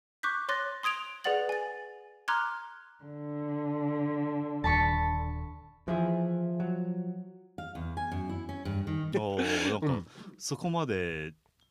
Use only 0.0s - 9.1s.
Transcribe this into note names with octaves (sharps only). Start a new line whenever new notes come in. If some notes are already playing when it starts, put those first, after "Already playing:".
C#6 D6 F#6 G6 B6
C#5 C6 D6 F#6 A6 A#6
C6 D#6 G#6 D7 F7
G#4 B4 D5 F#5 A6 F#7
G#5 A6
A#5 C6 D6 F6 F#6 G#6
D3
D#1 A5 B5 C#6
E3 F3 E4 G#4
F#3
F5
E2
G#5
F#2
E4
C#4
G2
D#3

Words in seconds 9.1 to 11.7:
おーなんか、うん。そこまで